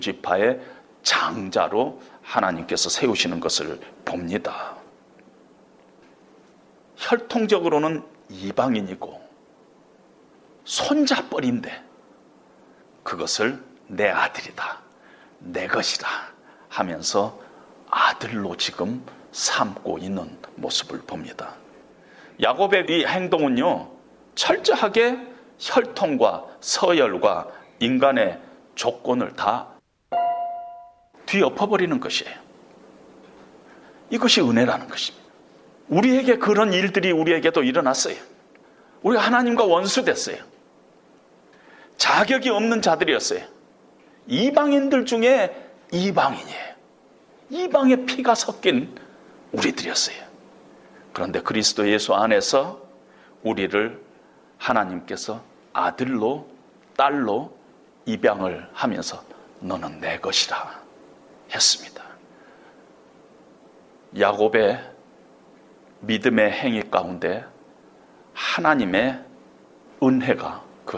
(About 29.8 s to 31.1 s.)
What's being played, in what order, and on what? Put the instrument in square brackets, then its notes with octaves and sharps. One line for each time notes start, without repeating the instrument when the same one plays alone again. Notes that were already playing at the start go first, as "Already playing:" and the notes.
[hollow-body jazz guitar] F5 B5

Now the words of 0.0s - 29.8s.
지파의 장자로 하나님께서 세우시는 것을 봅니다. 혈통적으로는 이방인이고 손자뻘인데 그것을 내 아들이다, 내 것이다 하면서 아들로 지금 삼고 있는 모습을 봅니다. 야곱의 이 행동은요, 철저하게 혈통과 서열과 인간의 조건을 다